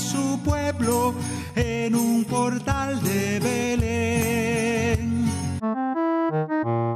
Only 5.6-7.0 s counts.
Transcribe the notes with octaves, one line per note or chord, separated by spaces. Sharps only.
A3
C4
E4
D#3
D#4
A#2